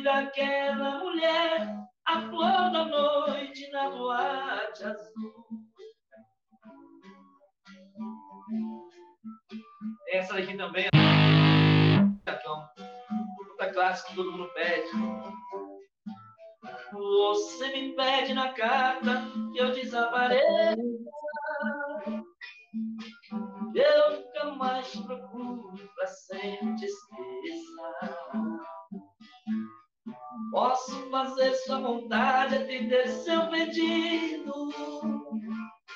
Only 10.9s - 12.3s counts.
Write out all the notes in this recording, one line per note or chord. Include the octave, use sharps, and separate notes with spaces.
G#2 D#3